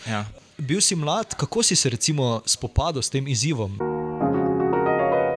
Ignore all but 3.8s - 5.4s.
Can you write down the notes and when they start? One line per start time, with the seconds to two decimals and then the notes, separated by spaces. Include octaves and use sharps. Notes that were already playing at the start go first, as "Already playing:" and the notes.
Already playing: D#2 D#3 A#3 F#4 A#4
4.20 F2 C#3 G#3 F4 G#4
4.34 F#4
4.46 F#4
4.60 F#4
4.73 F#4 A#4
4.86 D#5 F#5
4.99 C#5 F5
5.12 B4 D#5